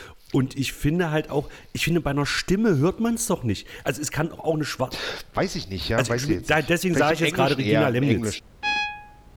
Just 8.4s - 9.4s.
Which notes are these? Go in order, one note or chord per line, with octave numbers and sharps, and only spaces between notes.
G#5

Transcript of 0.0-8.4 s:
Und ich finde halt auch, ich finde, bei einer Stimme hört man es doch nicht. Also es kann auch eine schwarze. Weiß ich nicht, ja. Also weiß ich da, deswegen sage ich jetzt gerade Regina Lemnitz.